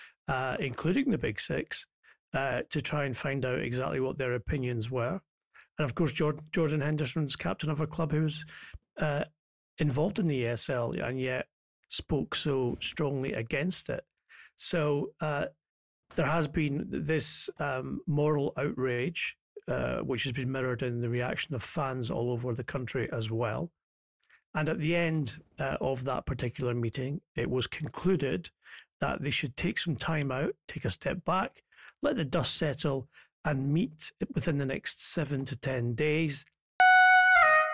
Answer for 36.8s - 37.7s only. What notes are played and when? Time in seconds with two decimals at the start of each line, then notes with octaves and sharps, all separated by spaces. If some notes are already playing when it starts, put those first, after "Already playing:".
Already playing: F#5
37.36 F5
37.43 D#5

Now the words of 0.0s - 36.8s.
uh, including the Big Six, uh, to try and find out exactly what their opinions were. And of course, Jordan, Jordan Henderson's captain of a club who was uh, involved in the ESL and yet spoke so strongly against it. So uh, there has been this um, moral outrage, uh, which has been mirrored in the reaction of fans all over the country as well. And at the end uh, of that particular meeting, it was concluded that they should take some time out, take a step back, let the dust settle, and meet within the next seven to 10 days